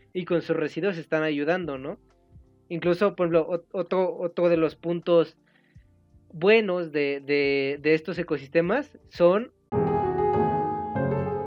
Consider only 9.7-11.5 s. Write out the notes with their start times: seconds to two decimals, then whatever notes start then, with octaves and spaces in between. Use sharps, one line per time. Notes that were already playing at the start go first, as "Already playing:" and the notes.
9.72 E1 E2 C3 E3 G#4
9.87 G#4
10.03 F#4
10.18 G#4
10.33 F#1 E2 D#3 A3 G#4
10.95 F#2 C#3 F#3 A3 C5
11.11 A4
11.26 G#4